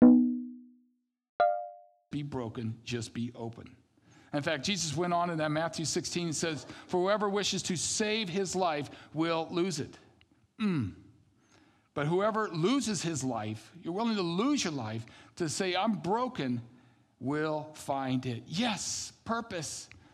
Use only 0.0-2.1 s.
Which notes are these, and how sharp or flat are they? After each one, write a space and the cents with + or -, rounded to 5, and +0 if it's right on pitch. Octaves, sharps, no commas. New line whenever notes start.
B3 +0 D#4 -10
D5 +40 F5 +0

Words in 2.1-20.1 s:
be broken, just be open. In fact, Jesus went on in that Matthew 16 and says, For whoever wishes to save his life will lose it. Mm. But whoever loses his life, you're willing to lose your life to say, I'm broken will find it. Yes, purpose,